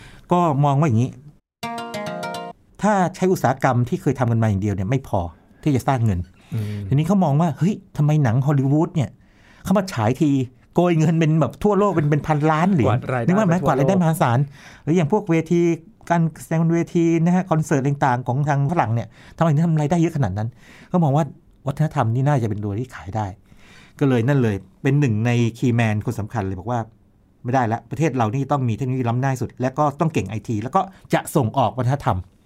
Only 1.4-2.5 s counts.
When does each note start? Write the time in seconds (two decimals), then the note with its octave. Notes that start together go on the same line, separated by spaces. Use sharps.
1.63 A#3
1.78 F4
1.94 G#3
2.06 F3
2.23 A#4
2.34 F4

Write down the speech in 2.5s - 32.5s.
ถ้าใช้อุตสาหกรรมที่เคยทำกันมาอย่างเดียวเนี่ยไม่พอที่จะสร้างเงินอืมทีนี้เขามองว่า เฮ้ยทำไมหนังฮอลลีวูดเนี่ยเขามาฉายทีโกยเงินเป็นแบบทั่วโลกเป็นเป็นพันล้านเหรียญกวาดรายได้นึกออกไหมไปทั่วกวาดรายได้โลกมหาศาลหรืออย่างพวกเวทีการแสดงบนเวทีนะฮะคอนเสิร์ตต่างๆของทางฝรั่งเนี่ยทำไมถึงทำรายได้เยอะขนาดนั้นเขามองว่าวัฒนธรรมนี่น่าจะเป็นตัวที่ขายได้ ก็เลยนั่นเลยเป็นหนึ่งใน key man คนสำคัญเลยบอกว่า ไม่ได้ละประเทศเรานี่ต้องมีเทคโนโลยีล้ำหน้าที่สุด และก็ต้องเก่งไอทีแล้วก็จะส่งออกวัฒนธรรม